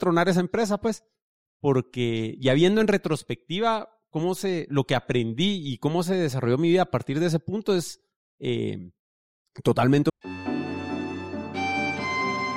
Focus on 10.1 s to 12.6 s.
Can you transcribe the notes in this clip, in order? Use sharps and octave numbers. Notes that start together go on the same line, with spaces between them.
F#2 A5
D3 F#3 B3 E4
F#2
D3 F#3 B3 E4
F#2
D3 A3 D4
F#2 G5
D3 A3 D4
C2 C6
B2 G3 C4 G4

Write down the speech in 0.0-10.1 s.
tronar esa empresa, pues, porque ya viendo en retrospectiva cómo se, lo que aprendí y cómo se desarrolló mi vida a partir de ese punto es eh, totalmente